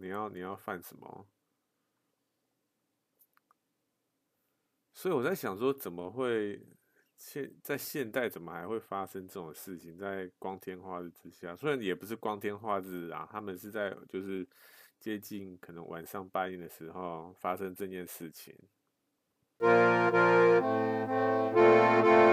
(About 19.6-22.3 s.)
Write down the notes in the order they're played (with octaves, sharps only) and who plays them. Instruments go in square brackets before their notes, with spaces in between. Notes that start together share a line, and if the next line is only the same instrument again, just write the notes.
[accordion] A#2 F3 A#3 F4 A#4
A#2 F3 A#3 F4 A#4
A2 A3 C4
A2 A3 C4
A#2 A3 C4 F4 A4
A#2 A3 C4 F4 A4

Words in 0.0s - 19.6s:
你要你要犯什么？所以我在想说，怎么会？现在现代怎么还会发生这种事情？在光天化日之下，虽然也不是光天化日啊，他们是在就是接近可能晚上半夜的时候发生这件事情。